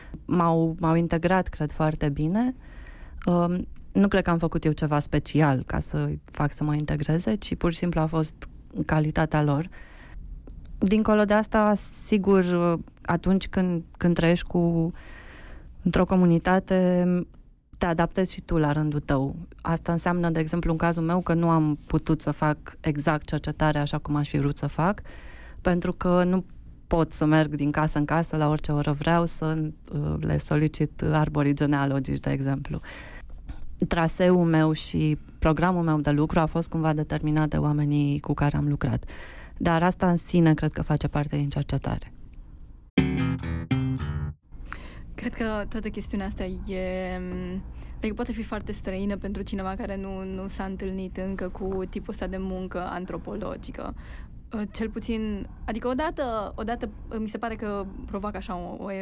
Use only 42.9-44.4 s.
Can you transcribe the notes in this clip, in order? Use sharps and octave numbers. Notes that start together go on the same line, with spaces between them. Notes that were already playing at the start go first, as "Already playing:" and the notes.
C#2 D3 F#3 C4
D2 B2 E3 C4
D#1 E2
D1 C3 C4
F1 D2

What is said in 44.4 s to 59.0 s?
Cred că toată chestiunea asta e... Adică poate fi foarte străină pentru cineva care nu, nu s-a întâlnit încă cu tipul ăsta de muncă antropologică. Uh, cel puțin, adică odată, odată mi se pare că provoacă așa o,